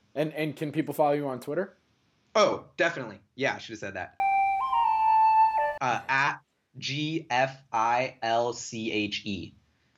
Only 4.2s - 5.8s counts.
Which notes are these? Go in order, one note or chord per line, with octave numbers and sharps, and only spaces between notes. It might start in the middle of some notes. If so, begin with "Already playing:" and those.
Already playing: G5
C6
A#5
A5
D5